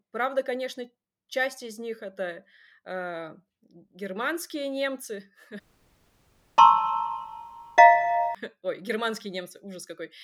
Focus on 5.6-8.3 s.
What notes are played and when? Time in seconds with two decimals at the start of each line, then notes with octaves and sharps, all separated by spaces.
6.58 A5 A#5 C6 C#6 E6
7.78 D#5 F5 A#5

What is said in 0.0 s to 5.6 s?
Правда, конечно, часть из них это э, германские немцы.